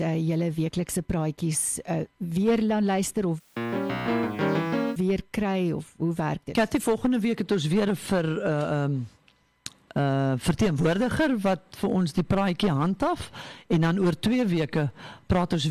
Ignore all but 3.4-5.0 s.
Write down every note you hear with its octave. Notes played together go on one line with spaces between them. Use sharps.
A#2
G3 C#4
B1
A#2 A#3 E4
G#2
D#3 G3 C#4
E3
A#3 C#4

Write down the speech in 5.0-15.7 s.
weer kry of hoe werk dit? Katie, volgende week het ons weer vir 'n uh, um, uh verteenwoordiger wat vir ons die praatjie handhaf en dan oor 2 weke praat ons